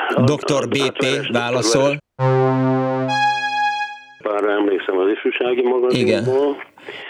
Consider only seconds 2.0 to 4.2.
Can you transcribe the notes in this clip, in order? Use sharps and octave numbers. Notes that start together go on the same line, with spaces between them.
C3
G#5